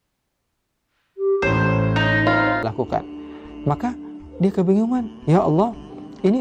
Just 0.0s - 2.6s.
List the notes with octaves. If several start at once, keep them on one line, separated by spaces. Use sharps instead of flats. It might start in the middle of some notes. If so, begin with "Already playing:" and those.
G4
A1 A2 C5 C#5
D#4
C4 F4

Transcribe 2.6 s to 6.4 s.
lakukan. Maka dia kebingungan. Ya Allah, ini